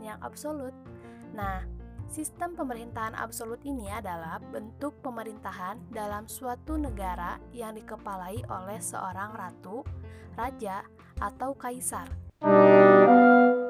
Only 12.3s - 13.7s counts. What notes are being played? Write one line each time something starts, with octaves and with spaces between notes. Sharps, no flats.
B2 G3 D4 D#4
B3 F5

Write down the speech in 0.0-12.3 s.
yang absolut? Nah, Sistem pemerintahan absolut ini adalah bentuk pemerintahan dalam suatu negara yang dikepalai oleh seorang ratu, raja, atau kaisar